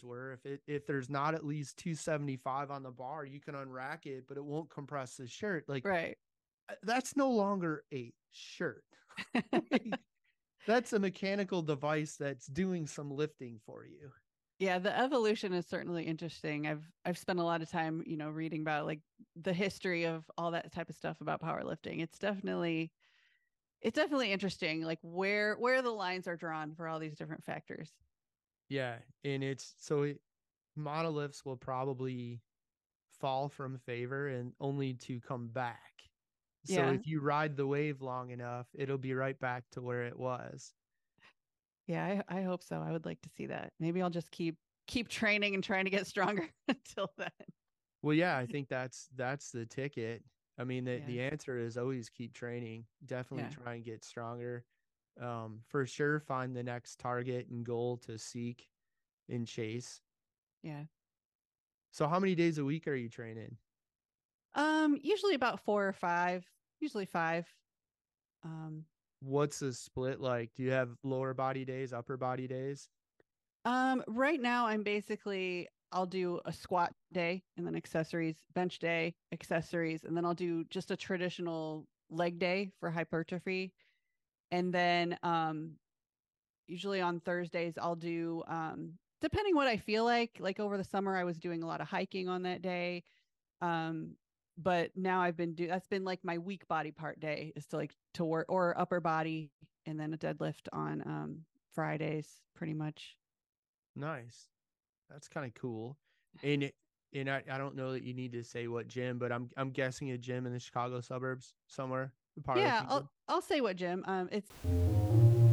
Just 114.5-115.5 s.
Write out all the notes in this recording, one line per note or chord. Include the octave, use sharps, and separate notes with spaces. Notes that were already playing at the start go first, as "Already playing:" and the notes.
F2
G#2
A#2
A#2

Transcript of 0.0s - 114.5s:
were. If it if there's not at least 275 on the bar, you can unrack it, but it won't compress the shirt. Like Right. uh, that's no longer a shirt. That's a mechanical device that's doing some lifting for you. yeah the evolution is certainly interesting i've i've spent a lot of time you know reading about like the history of all that type of stuff about powerlifting it's definitely it's definitely interesting like where where the lines are drawn for all these different factors Yeah, and it's so it, monolifts will probably fall from favor and only to come back. So Yeah. if you ride the wave long enough, it'll be right back to where it was. yeah i i hope so i would like to see that maybe i'll just keep keep training and trying to get stronger until then Well, yeah, I think that's that's the ticket. I mean, the Yeah. the answer is always keep training. Definitely Yeah. try and get stronger. Um, for sure, find the next target and goal to seek and chase. yeah So, how many days a week are you training? um usually about four or five usually five um What's the split like? Do you have lower body days, upper body days? Um, right now I'm basically I'll do a squat day and then accessories, bench day, accessories, and then I'll do just a traditional leg day for hypertrophy. And then um usually on Thursdays I'll do um depending what I feel like. Like over the summer I was doing a lot of hiking on that day. Um but now I've been do that's been like my weak body part day is to like to work or upper body and then a deadlift on um Fridays pretty much. Nice. That's kind of cool. And it, and I, I don't know that you need to say what gym, but I'm I'm guessing a gym in the Chicago suburbs somewhere. yeah i'll i'll say what gym. um it's